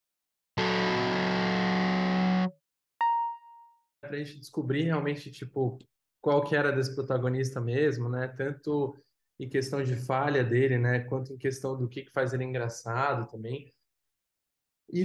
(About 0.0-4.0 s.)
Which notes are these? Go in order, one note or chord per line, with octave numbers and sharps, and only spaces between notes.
F#3 A4
A#5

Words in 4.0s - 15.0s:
para a gente descobrir realmente, tipo, qual que era desse protagonista mesmo, né, tanto em questão de falha dele, né, quanto em questão do que, que faz ele engraçado também. E